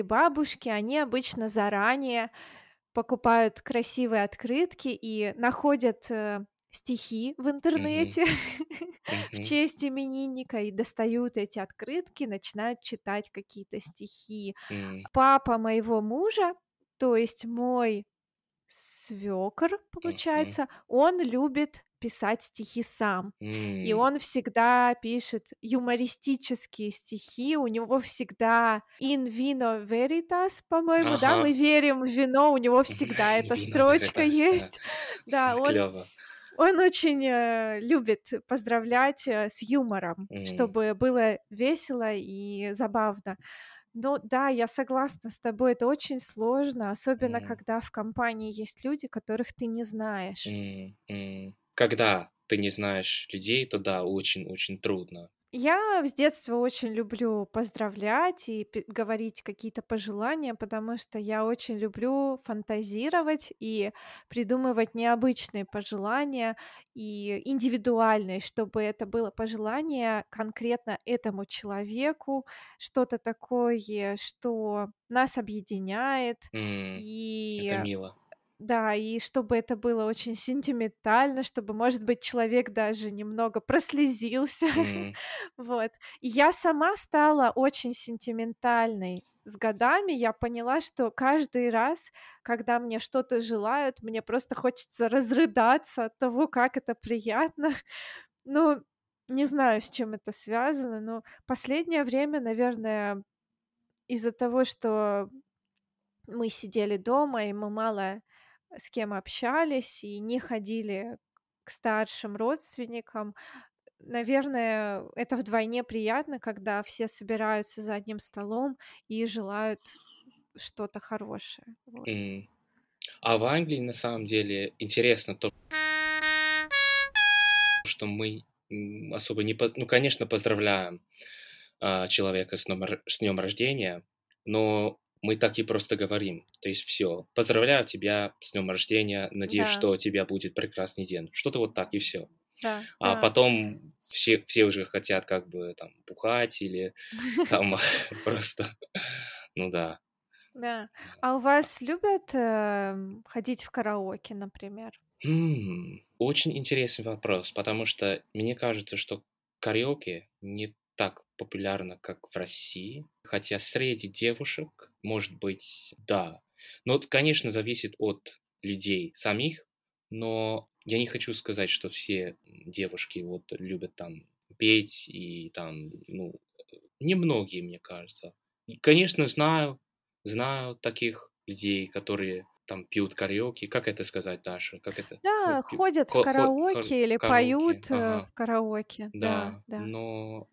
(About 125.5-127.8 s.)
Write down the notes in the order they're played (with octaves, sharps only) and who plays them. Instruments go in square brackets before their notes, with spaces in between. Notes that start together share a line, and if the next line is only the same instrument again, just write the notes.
[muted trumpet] D#4
D#4
C#5
G#5